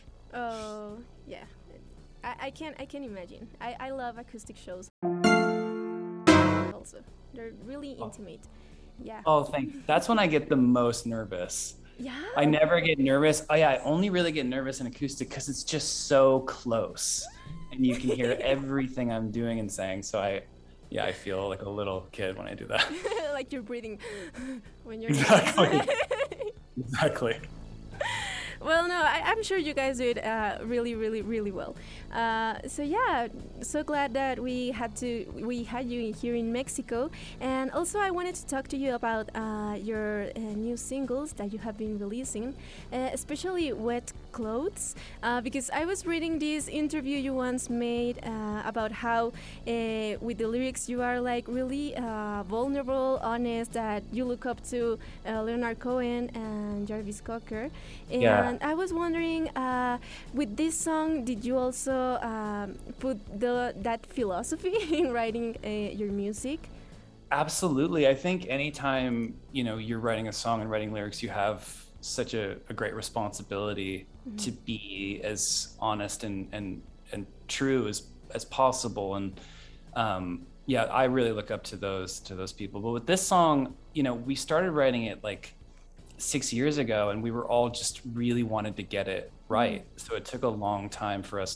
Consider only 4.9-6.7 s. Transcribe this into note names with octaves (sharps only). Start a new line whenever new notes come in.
F3 F4
F3 A3 F5 F6 C7
G1 F#3 D#4 E4 C5 E6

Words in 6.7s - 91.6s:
also. They're really oh. intimate. Yeah. Oh, thanks. That's when I get the most nervous. Yeah. I never get nervous. Oh yeah, I only really get nervous in acoustic because it's just so close, and you can hear everything I'm doing and saying. So I, yeah, I feel like a little kid when I do that. like you're breathing when you're Exactly. exactly. Well no I, i'm sure you guys do it uh, really really really well. Uh, so yeah so glad that we had to we had you here in mexico. And also i wanted to talk to you about uh, your uh, new singles that you have been releasing uh, especially wet clothes uh, because i was reading this interview you once made about how with the lyrics you are like really vulnerable honest that you look up to leonard cohen and jarvis cocker. And Yeah. I was wondering, uh, with this song, did you also um, put the that philosophy in writing uh, your music? Absolutely. I think anytime, you know, you're writing a song and writing lyrics, you have such a, a great responsibility to be as honest and, and, and true as, as possible. And, um, yeah, I really look up to those, to those people. But with this song, you know, we started writing it like six years ago and we were all just really wanted to get it right. So it took a long time for us